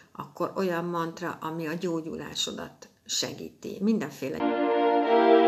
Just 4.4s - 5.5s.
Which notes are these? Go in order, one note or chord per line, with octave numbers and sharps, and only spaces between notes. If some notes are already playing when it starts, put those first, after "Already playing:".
Already playing: A#3 D4 F4 A#4
A#4
A#3 E4 G4 A#4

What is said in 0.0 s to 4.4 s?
akkor olyan mantra, ami a gyógyulásodat segíti, mindenféle